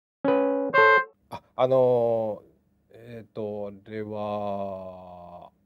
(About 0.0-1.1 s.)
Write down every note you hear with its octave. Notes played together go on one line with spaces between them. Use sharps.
C#4 B4
A4 C5 C#5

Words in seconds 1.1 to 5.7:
ああのーえっ、とあれは